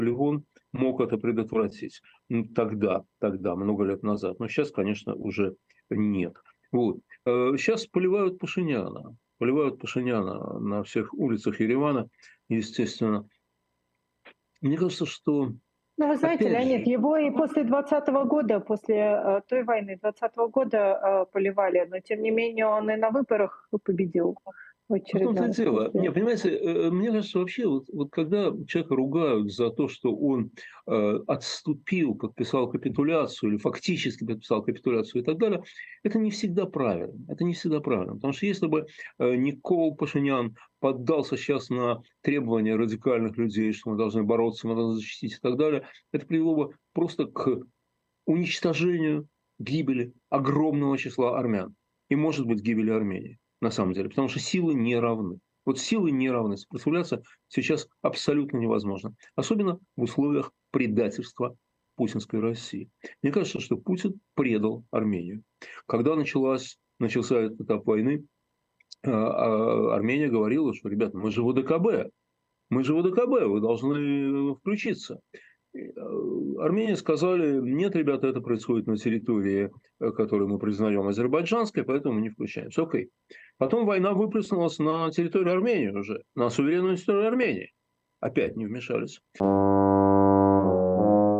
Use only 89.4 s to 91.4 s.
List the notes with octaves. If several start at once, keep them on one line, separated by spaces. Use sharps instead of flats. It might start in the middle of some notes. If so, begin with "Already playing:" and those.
Already playing: G2
F#2
G#2